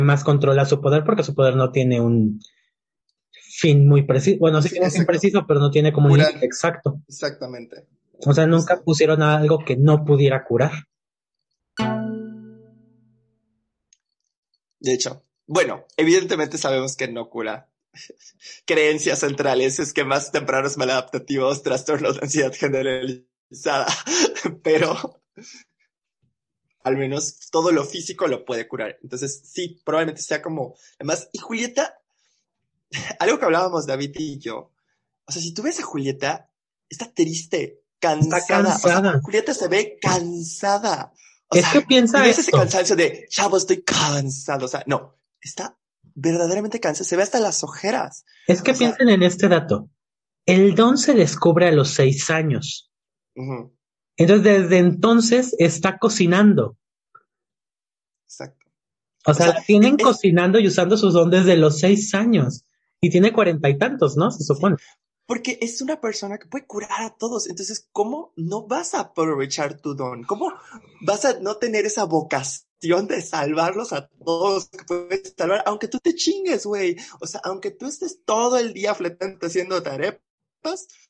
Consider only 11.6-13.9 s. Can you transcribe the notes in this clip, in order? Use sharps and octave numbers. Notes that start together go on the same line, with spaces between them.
B2 A3 F#6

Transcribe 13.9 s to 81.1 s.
De hecho, bueno, evidentemente sabemos que no cura creencias centrales, esquemas tempranos maladaptativos, trastornos de ansiedad generalizada, pero al menos todo lo físico lo puede curar. Entonces, sí, probablemente sea como, además, y Julieta, algo que hablábamos David y yo, o sea, si tú ves a Julieta, está triste, cansada. Julieta se ve cansada. es que piensa ese cansancio de, chavo, estoy cansado. O sea, no, está verdaderamente cansada. Se ve hasta las ojeras. Es que piensen en este dato. El don se descubre a los seis años. Entonces, desde entonces está cocinando. Exacto. O, sea, la tienen cocinando y usando sus don desde los seis años. Y tiene cuarenta y tantos, ¿no? Se supone. Porque es una persona que puede curar a todos. Entonces, ¿cómo no vas a aprovechar tu don? ¿Cómo vas a no tener esa vocación de salvarlos a todos que puedes salvar? Aunque tú te chingues, güey. O sea, aunque tú estés todo el día fletando haciendo tarepas,